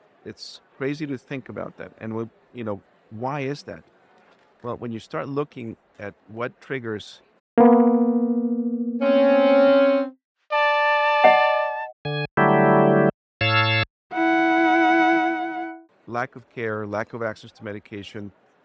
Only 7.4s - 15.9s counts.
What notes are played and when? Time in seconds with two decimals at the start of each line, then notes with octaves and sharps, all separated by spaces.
7.58 A#3 B3
9.02 C4 C#4
10.52 D5 A5
11.24 D#5 F#5
12.05 D3 G#5
12.37 D3 F#3 G3 A3 E4 G4
13.41 A2 C#5 F5 A5 E6
14.13 E4 F#5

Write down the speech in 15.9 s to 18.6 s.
lack of care, lack of access to medication,